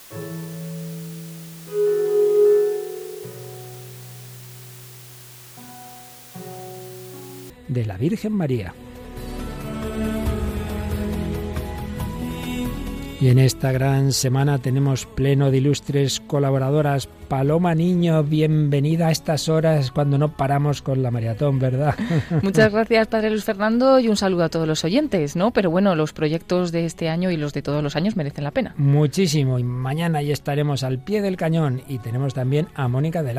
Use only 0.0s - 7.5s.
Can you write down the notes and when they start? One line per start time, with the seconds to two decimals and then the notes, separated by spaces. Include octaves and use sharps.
0.10 A2 E3 A4 C#5
1.66 G#4 B4
1.86 F#4 A4
2.05 G#4 B4
2.25 G#4 B4
2.44 F#4 A4
3.23 B2 F#3
5.57 B3
6.34 B2 F#3
7.13 C#4